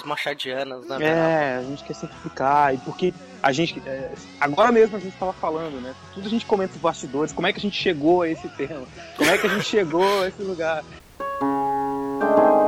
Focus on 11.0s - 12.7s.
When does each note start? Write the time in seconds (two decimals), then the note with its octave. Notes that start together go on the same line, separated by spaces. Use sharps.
11.20 C#5
11.41 C#3
12.21 G#3 A3 D4 G5
12.37 D#3 C4 D#4 G#4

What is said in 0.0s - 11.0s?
machadianas, né? É, a gente quer sempre explicar, e porque a gente, é, agora mesmo a gente tava falando, né, tudo a gente comenta os bastidores, como é que a gente chegou a esse tema, como é que a gente chegou a esse lugar,